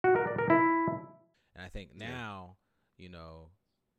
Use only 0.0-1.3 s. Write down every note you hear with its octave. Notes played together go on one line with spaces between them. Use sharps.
F#4
A#4
D5
A#4
E4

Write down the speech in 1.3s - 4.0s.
and I think Yeah. now, you know,